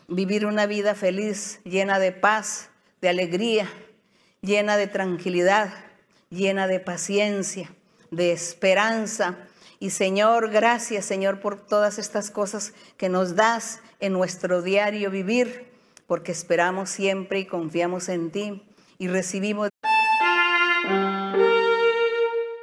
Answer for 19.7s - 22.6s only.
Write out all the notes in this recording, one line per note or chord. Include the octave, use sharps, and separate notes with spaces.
A5
F4
G3
A#4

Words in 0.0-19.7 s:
vivir una vida feliz, llena de paz, de alegría, llena de tranquilidad, llena de paciencia, de esperanza. Y Señor, gracias Señor por todas estas cosas que nos das en nuestro diario vivir, porque esperamos siempre y confiamos en ti y recibimos